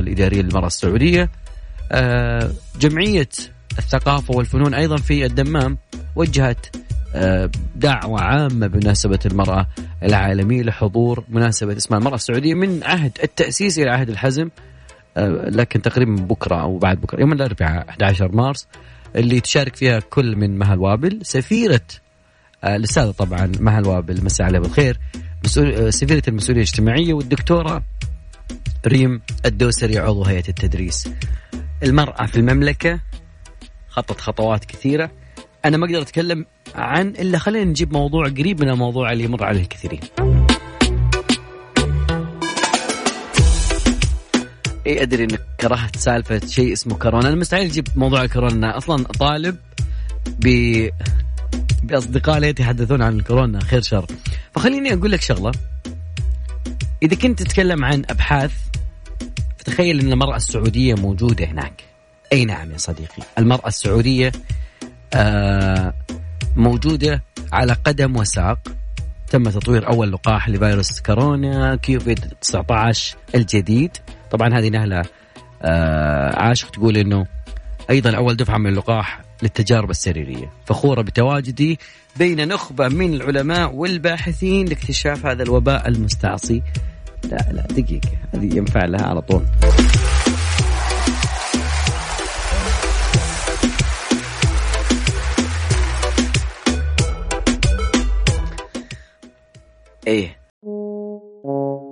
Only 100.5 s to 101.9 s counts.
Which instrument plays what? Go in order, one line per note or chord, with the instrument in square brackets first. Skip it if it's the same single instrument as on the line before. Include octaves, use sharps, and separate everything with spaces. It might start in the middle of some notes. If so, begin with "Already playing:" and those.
[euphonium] G#3
C#3